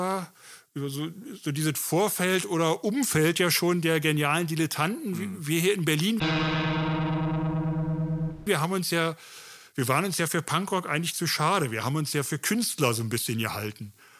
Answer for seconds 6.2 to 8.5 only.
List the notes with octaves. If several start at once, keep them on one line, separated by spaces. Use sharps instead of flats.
D#3 E3